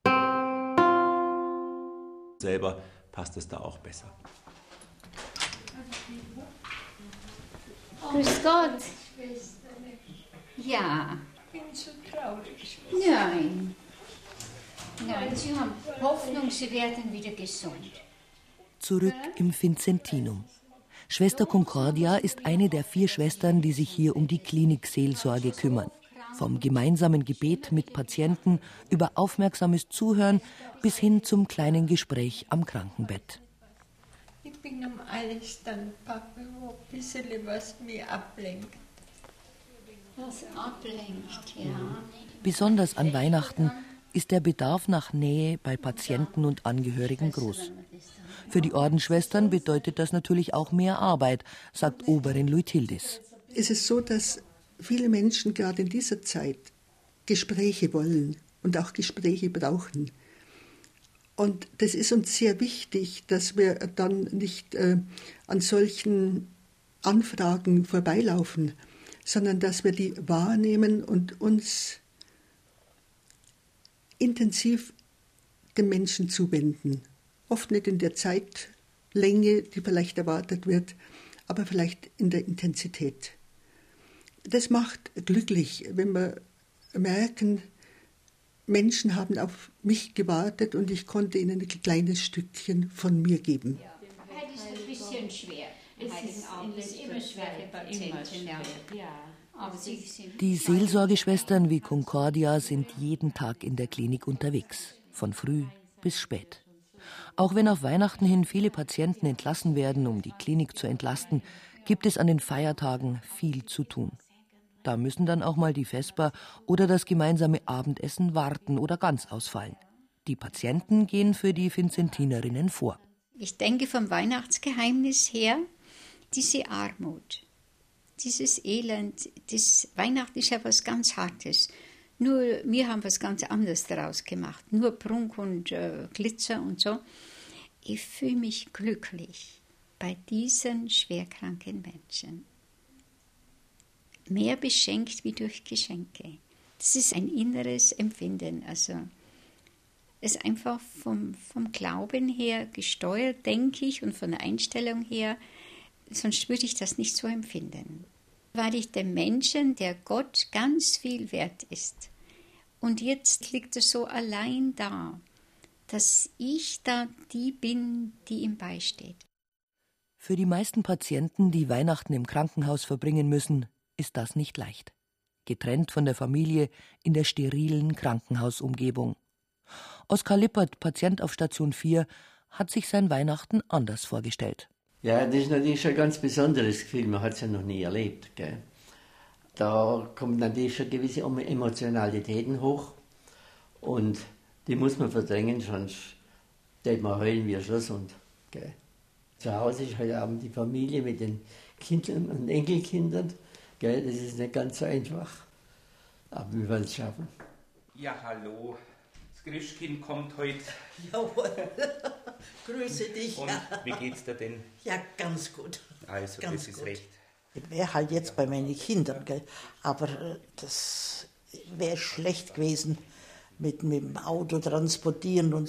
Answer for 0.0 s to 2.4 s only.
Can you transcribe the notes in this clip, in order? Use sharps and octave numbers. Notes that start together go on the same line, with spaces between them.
C4
F4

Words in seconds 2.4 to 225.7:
selber passt es da auch besser. Grüß Gott. Ja. Ich bin so traurig. Nein. Nein, Sie haben Hoffnung, Sie werden wieder gesund. Zurück im Vincentinum. Schwester Concordia ist eine der vier Schwestern, die sich hier um die Klinikseelsorge kümmern. Vom gemeinsamen Gebet mit Patienten über aufmerksames Zuhören bis hin zum kleinen Gespräch am Krankenbett. Ich bin um alles dankbar, ein bisschen was mich ablenkt. Was ablenkt, ja. Besonders an Weihnachten ist der Bedarf nach Nähe bei Patienten und Angehörigen groß. Für die Ordensschwestern bedeutet das natürlich auch mehr Arbeit, sagt Oberin Luithildis. Es ist so, dass viele Menschen gerade in dieser Zeit Gespräche wollen und auch Gespräche brauchen. Und das ist uns sehr wichtig, dass wir dann nicht äh, an solchen Anfragen vorbeilaufen, sondern dass wir die wahrnehmen und uns intensiv dem Menschen zuwenden. Oft nicht in der Zeitlänge, die vielleicht erwartet wird, aber vielleicht in der Intensität. Das macht glücklich, wenn wir merken, Menschen haben auf mich gewartet und ich konnte ihnen ein kleines Stückchen von mir geben. Ja. Heute ist ein bisschen schwer. Es ist, ist immer schwer für Patienten. Ja. Die Seelsorgeschwestern wie Concordia sind jeden Tag in der Klinik unterwegs, von früh bis spät. Auch wenn auf Weihnachten hin viele Patienten entlassen werden, um die Klinik zu entlasten, gibt es an den Feiertagen viel zu tun. Da müssen dann auch mal die Vesper oder das gemeinsame Abendessen warten oder ganz ausfallen. Die Patienten gehen für die Vincentinerinnen vor. Ich denke vom Weihnachtsgeheimnis her diese Armut dieses Elend, das Weihnachten ist ja was ganz Hartes. Nur wir haben was ganz anderes daraus gemacht. Nur Prunk und äh, Glitzer und so. Ich fühle mich glücklich bei diesen schwerkranken Menschen. Mehr beschenkt wie durch Geschenke. Das ist ein inneres Empfinden. Also ist einfach vom, vom Glauben her gesteuert, denke ich, und von der Einstellung her sonst würde ich das nicht so empfinden. Weil ich dem Menschen, der Gott ganz viel wert ist, und jetzt liegt er so allein da, dass ich da die bin, die ihm beisteht. Für die meisten Patienten, die Weihnachten im Krankenhaus verbringen müssen, ist das nicht leicht. Getrennt von der Familie in der sterilen Krankenhausumgebung. Oskar Lippert, Patient auf Station 4, hat sich sein Weihnachten anders vorgestellt. Ja, das ist natürlich ein ganz besonderes Gefühl, man hat es ja noch nie erlebt. Gell? Da kommen natürlich schon gewisse Emotionalitäten hoch und die muss man verdrängen, sonst geht man heulen wie ein Schlosshund. Gell? Zu Hause ist heute Abend die Familie mit den Kindern und Enkelkindern. Gell? Das ist nicht ganz so einfach, aber wir werden es schaffen. Ja, hallo. Das Christkind kommt heute. Jawohl. Grüße dich. Und wie geht's dir denn? Ja, ganz gut. Also, ganz das ist gut. recht. Ich wäre halt jetzt bei meinen Kindern, gell? aber äh, das wäre schlecht gewesen mit, mit dem Auto transportieren und